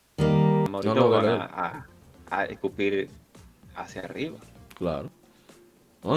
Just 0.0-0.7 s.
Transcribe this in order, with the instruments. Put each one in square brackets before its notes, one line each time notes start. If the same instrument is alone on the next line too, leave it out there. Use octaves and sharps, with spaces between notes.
[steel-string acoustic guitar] D#3 G3 A#3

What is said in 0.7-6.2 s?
Mauricio. No, no, van a, a, escupir hacia arriba. Claro. No,